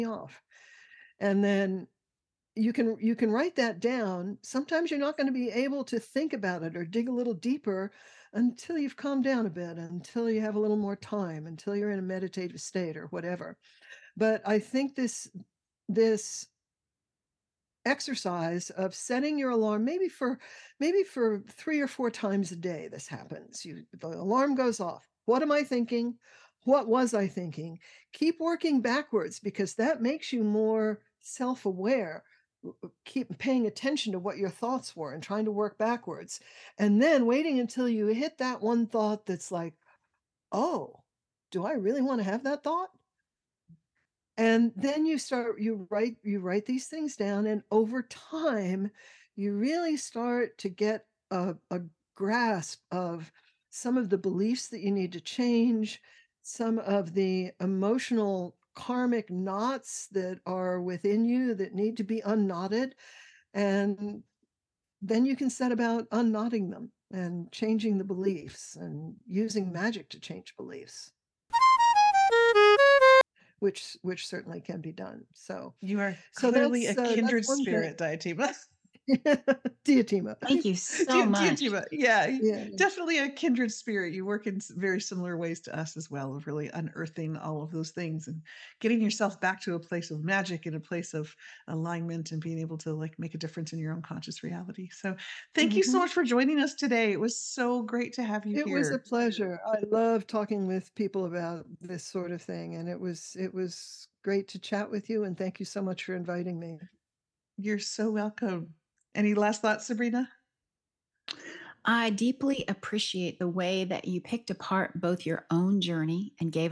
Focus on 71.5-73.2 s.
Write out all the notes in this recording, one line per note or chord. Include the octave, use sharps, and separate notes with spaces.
A#5
C6
A#5
G#5
G5
A#4
G#4
C#5
C5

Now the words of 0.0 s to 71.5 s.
off? And then you can you can write that down. Sometimes you're not going to be able to think about it or dig a little deeper until you've calmed down a bit until you have a little more time until you're in a meditative state or whatever. But i think this this exercise of setting your alarm maybe for maybe for 3 or 4 times a day this happens. You the alarm goes off. What am i thinking? What was i thinking? Keep working backwards because that makes you more self-aware keep paying attention to what your thoughts were and trying to work backwards. And then waiting until you hit that one thought that's like oh do i really want to have that thought? And then you start you write you write these things down and over time you really start to get a, a grasp of some of the beliefs that you need to change some of the emotional karmic knots that are within you that need to be unknotted and then you can set about unknotting them and changing the beliefs and using magic to change beliefs